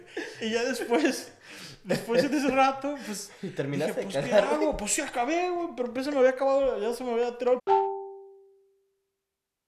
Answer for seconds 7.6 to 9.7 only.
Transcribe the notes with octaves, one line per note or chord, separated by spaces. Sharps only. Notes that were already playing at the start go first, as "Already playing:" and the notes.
G4 G5 A5